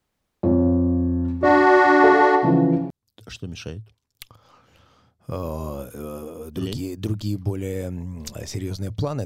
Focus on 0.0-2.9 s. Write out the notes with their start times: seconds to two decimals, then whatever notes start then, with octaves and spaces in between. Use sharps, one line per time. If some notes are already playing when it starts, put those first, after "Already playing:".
0.43 F2 F4 C#5
1.43 D4 F#4 D5
2.03 A4 F5 A5
2.43 C#3 E3 F3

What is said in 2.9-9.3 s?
Что мешает? э, э, другие, другие более серьезные планы.